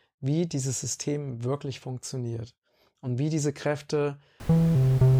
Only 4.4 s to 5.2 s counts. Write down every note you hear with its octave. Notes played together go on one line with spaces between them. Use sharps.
E3
C3
C3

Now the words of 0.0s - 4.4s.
wie dieses System wirklich funktioniert und wie diese Kräfte